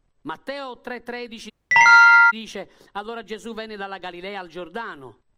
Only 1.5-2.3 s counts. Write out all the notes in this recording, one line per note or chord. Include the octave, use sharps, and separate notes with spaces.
A#5 F6 B6 C7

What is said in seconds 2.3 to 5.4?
dice, allora Gesù venne dalla Galilea al Giordano,